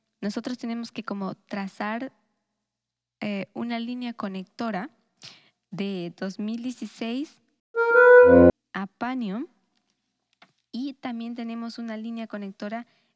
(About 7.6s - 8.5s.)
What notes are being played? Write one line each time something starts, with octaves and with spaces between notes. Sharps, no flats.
A#4
B4
F2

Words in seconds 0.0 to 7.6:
nosotros tenemos que como trazar eh, una línea conectora de 2016